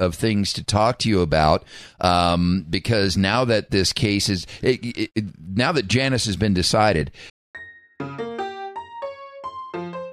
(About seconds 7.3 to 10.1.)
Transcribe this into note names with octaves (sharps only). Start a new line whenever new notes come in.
A#6
C#3
A#3
G4
A#5
C#5
C6
F3
C5